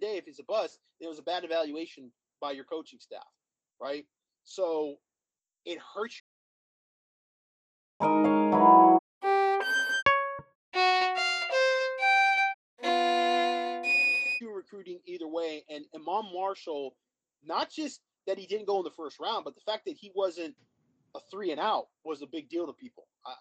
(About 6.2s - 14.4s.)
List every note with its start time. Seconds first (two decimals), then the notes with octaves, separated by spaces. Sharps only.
8.00 G#3 D#4 A#4 D#5
8.24 C#5 F5
8.52 F#3 E4 B4
9.23 G4
9.63 G6
10.06 C#5
10.75 F#4
11.16 F5
11.51 C5
11.99 G5
12.81 B3 F4
13.85 D#7